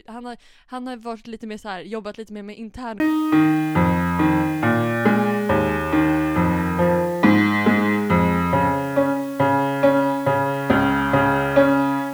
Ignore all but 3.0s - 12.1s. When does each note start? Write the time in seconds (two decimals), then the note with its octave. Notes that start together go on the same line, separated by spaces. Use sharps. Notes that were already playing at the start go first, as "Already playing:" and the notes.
Already playing: D#4
3.32 D#3
3.75 F2
4.19 D#3
4.63 A#2
5.05 G#3
5.49 D#2
5.92 D#3
6.36 F2
6.79 F3
7.23 G#2
7.66 G#3
8.10 F2
8.53 C#3
8.96 C#4
9.39 C#3
9.83 C#4
10.26 C#3
10.70 C#2
11.13 C#3
11.56 C#4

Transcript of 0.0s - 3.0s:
han har, han har varit lite mer så här, jobbat lite mer med intern